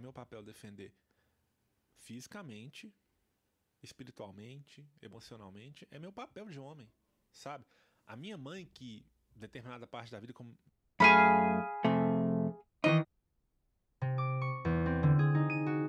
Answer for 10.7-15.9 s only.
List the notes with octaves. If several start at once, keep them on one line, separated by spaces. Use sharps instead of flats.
F#2 A3 G#4 F5 B5
F2 C3 A3
D#3 E3 D#4 D#5
C3
D6
C#6
E2
C4
D3
G#4
D#4
D#7
F#4